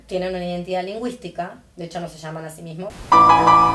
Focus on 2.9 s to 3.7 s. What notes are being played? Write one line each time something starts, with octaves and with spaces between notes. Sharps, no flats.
A1 B5 D6
G#5 B5
A1
B5 D6